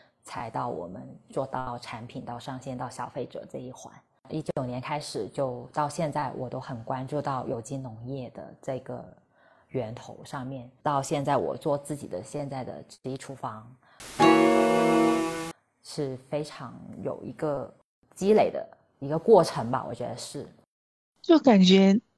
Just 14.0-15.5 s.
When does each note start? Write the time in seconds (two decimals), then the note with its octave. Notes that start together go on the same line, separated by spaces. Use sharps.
14.20 E3 A#3 E4 F#4 C#5 G#5